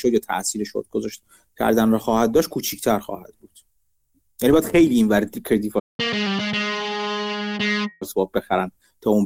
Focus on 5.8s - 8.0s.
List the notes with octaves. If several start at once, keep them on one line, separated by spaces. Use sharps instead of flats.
A#3
G#3
G3
G#3
G#3
G#3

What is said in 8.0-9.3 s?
سواپ بخرن تا اون